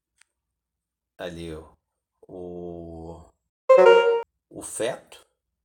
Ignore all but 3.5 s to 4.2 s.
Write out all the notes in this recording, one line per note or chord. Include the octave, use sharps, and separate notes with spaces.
C5
F#3
A#4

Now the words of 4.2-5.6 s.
o feto,